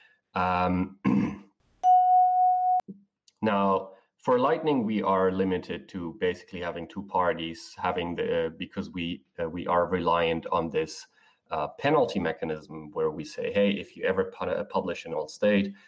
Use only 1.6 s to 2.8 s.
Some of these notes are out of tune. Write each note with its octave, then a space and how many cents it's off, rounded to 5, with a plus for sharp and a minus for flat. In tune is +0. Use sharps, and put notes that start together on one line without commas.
F#5 -15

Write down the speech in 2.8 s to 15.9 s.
now, for Lightning, we are limited to basically having two parties, having the uh, because we uh, we are reliant on this uh, penalty mechanism where we say, hey, if you ever pu- publish an old state,